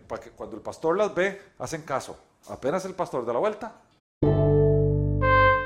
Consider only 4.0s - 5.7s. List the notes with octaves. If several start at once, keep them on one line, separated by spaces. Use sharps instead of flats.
G1 D3 A4 E5
C5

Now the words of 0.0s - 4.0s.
que cuando el pastor las ve, hacen caso. Apenas el pastor da la vuelta,